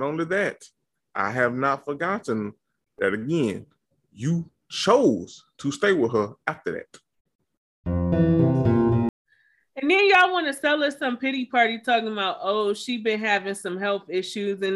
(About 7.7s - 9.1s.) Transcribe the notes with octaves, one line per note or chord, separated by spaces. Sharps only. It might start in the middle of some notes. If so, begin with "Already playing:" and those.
F2
E3
C3
A#2
A#2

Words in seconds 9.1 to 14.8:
And then y'all want to sell us some pity party talking about, oh, she been having some health issues and